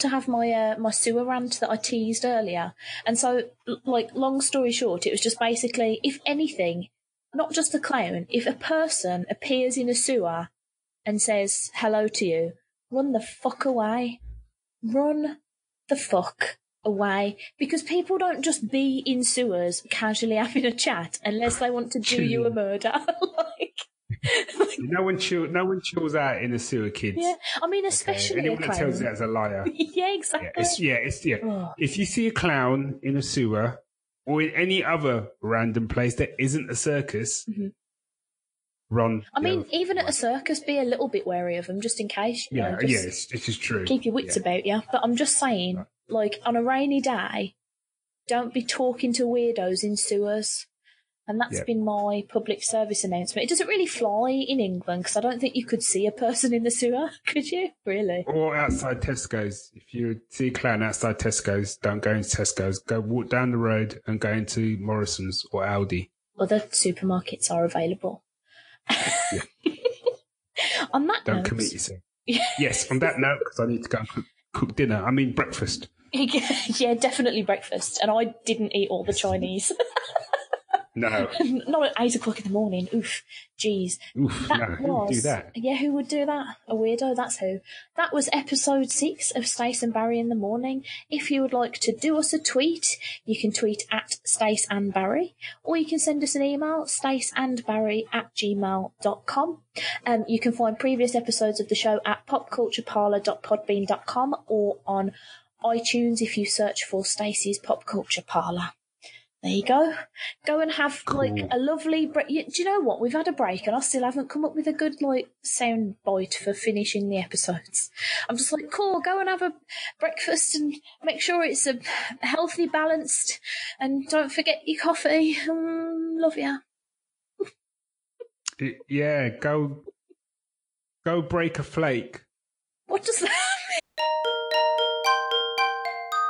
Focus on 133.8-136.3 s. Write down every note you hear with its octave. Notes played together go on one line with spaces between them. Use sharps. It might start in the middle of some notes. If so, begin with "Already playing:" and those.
D#5 A#5
A#4
D#5 A#5
A#4
G5 C6 G6
A#4
G5 C6 G6
F5
D#6 G6